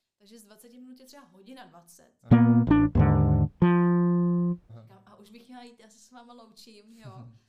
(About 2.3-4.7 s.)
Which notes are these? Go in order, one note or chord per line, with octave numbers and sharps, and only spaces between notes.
A#2 A#3 B3
A1 D4
D#2 G#2 D3
F3